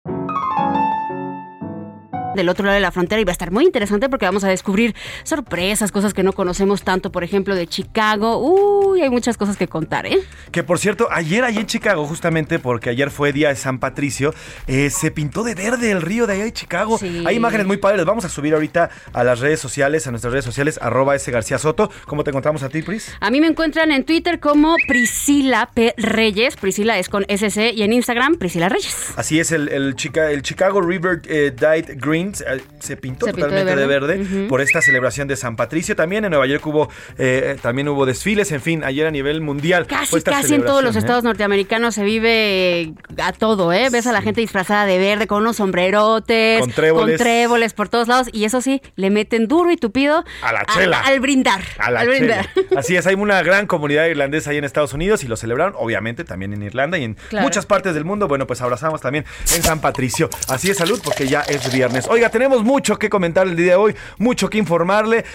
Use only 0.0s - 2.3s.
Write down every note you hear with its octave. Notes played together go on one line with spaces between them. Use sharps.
E2 C#3 F#3 A3
D#6
C#6
C6
A5
F#2 E3 G#3 C#4 G#5
A5
A5
C#3 F#3 C#4
G#2 E3 A3
A2 E3 C4 F#5